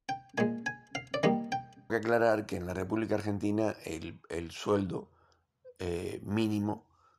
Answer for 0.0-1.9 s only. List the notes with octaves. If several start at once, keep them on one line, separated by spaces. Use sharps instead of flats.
G5
A#2 G#3 G#5
G#5
F5
D5
D#3 G3 A#3 D#5
G5